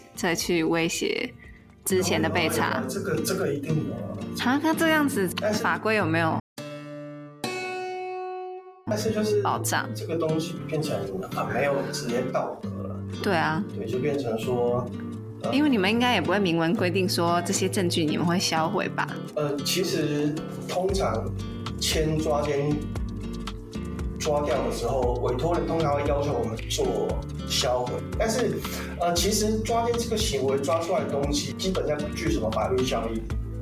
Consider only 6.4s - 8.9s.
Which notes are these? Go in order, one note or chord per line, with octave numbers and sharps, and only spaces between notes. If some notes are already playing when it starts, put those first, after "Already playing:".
D3
F#4